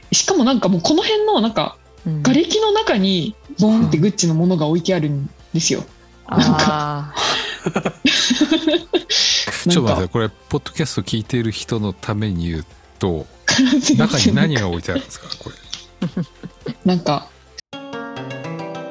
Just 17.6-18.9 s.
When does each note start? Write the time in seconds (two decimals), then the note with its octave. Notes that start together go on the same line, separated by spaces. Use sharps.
17.73 C#4
17.93 A#3
18.16 C3
18.30 C#5
18.44 E3
18.59 G3
18.75 C4